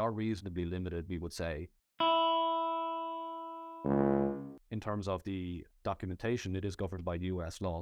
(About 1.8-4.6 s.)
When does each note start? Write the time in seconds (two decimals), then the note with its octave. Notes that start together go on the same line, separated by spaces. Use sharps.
2.00 E4
3.84 C#2